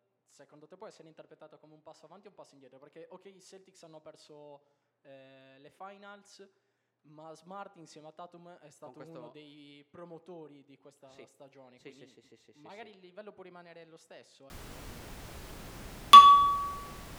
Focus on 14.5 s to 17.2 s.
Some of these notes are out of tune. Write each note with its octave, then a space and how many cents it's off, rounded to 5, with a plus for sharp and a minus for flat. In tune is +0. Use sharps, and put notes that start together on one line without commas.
C#6 +40